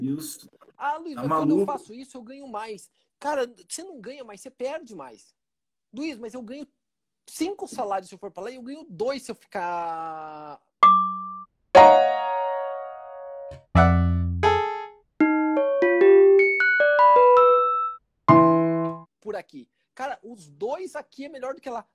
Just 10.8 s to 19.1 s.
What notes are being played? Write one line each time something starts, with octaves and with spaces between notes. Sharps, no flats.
D6
C#5 D#5 F5 F#5 A#5
F2 D5 E5 F#5
G#4 A4
D#4
C#5
F4
G4
C#7
F#6
D5
B5
B4
E6
E3 C6